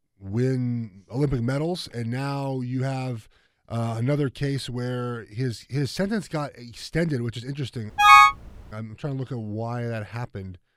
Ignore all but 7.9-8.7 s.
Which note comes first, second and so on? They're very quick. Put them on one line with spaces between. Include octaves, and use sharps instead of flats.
G#5 D#6 C#6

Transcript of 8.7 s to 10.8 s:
I'm trying to look at why that happened.